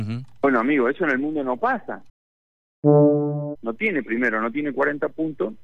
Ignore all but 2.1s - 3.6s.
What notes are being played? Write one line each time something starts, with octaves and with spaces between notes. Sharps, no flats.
D3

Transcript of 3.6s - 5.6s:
No tiene, primero, no tiene 40 puntos.